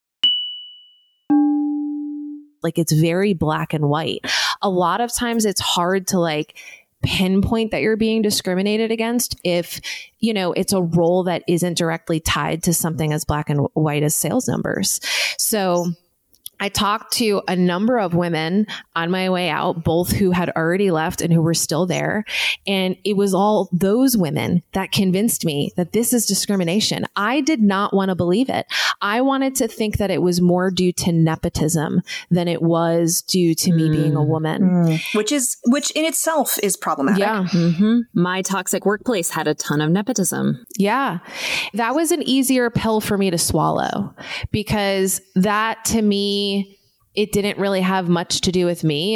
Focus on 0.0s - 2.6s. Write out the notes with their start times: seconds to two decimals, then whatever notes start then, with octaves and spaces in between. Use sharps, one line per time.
0.24 F#7
1.30 D4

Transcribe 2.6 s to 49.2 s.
Like it's very black and white. A lot of times it's hard to like, pinpoint that you're being discriminated against if, you know, it's a role that isn't directly tied to something as black and white as sales numbers. So, I talked to a number of women on my way out, both who had already left and who were still there. And it was all those women that convinced me that this is discrimination. I did not want to believe it. I wanted to think that it was more due to nepotism than it was due to mm. me being a mm. woman. Mm. Which is, which in itself is problematic. Yeah. Mm-hmm. My toxic workplace had a ton of nepotism. Yeah. That was an easier pill for me to swallow because that to me, it didn't really have much to do with me.